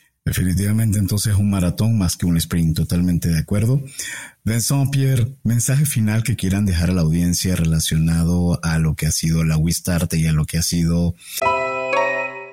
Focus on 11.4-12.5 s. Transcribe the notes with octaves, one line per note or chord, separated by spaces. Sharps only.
C3 E5 B5 D#7
C#5 A#5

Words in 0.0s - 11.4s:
Definitivamente entonces un maratón más que un sprint, totalmente de acuerdo. Vincent Pierre, mensaje final que quieran dejar a la audiencia relacionado a lo que ha sido la WeStart y a lo que ha sido